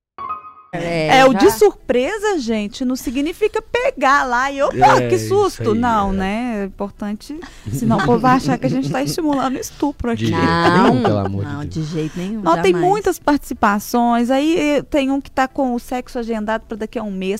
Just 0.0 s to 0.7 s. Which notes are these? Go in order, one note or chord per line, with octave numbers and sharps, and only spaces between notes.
C#6
C6
D#6